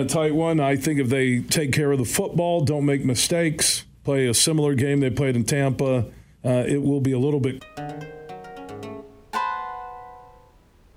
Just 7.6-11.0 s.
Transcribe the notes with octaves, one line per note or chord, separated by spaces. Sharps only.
D#5
D3
D#3
C5
F#3
A#4
C#4
G#2
A3
B4 C5 F#5 A5